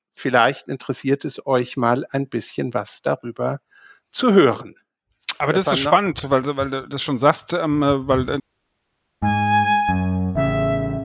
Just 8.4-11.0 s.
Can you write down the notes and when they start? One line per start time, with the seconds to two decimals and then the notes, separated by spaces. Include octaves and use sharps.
9.22 G#2 G#5
9.89 F#2
10.35 A1 C#3 E5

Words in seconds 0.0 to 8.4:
vielleicht interessiert es euch mal ein bisschen was darüber zu hören. Aber das ist spannend, weil, weil du das schon sagst, ähm, weil